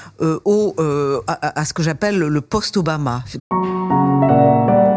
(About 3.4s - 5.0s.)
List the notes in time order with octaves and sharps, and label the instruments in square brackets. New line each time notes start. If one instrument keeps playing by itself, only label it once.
[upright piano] F#3 [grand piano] A#5 C#6
[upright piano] C#3 [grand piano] F#5 A#5
[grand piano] E5
[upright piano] A#2 [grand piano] D5 F#5
[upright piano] G3 [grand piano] D5 F#5